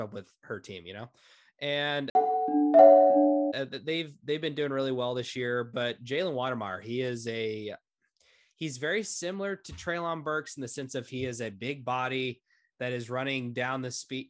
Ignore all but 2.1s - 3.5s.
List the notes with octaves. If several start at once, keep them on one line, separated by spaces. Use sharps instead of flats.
A4 F#5
D4
E5
C#5 F#5
D4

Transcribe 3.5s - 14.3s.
uh, they've they've been doing really well this year. But Jalen Wydermyer, he is a he's very similar to Treylon Burks in the sense of he is a big body that is running down the speed